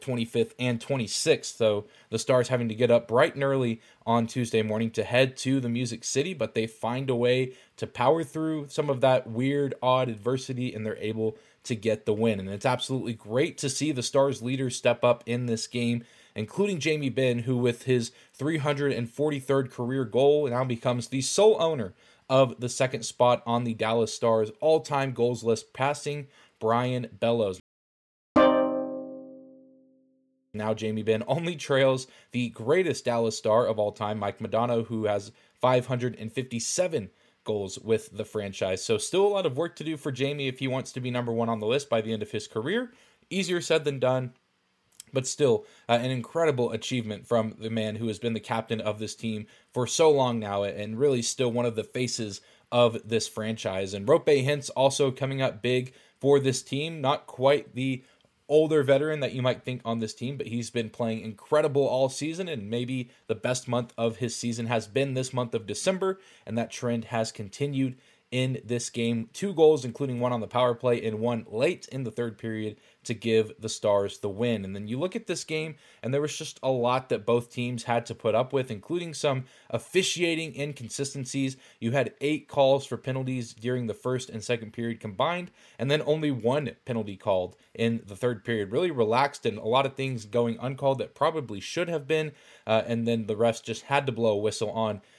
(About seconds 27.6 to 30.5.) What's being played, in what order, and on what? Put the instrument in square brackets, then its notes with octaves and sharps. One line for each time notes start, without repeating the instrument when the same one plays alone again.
[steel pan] C4 D#4 C5 D5